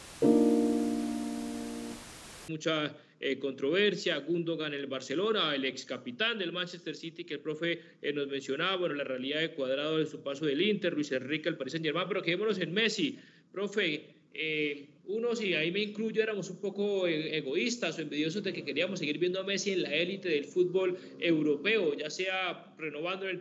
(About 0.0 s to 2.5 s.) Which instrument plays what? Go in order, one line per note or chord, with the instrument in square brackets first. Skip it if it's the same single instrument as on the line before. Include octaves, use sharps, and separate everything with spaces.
[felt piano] A#3 D4 D#4 F4 A#4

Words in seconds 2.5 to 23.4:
mucha eh, controversia. Gundogan en el Barcelona, el ex capitán del Manchester City que el profe nos mencionaba, bueno, la realidad de cuadrado de su paso del Inter, Luis Enrique al Paris Saint-Germain, pero quedémonos en Messi. Profe, unos, y ahí me incluyo, éramos un poco e-, egoístas o envidiosos de que queríamos seguir viendo a Messi en la élite del fútbol europeo, ya sea renovando en el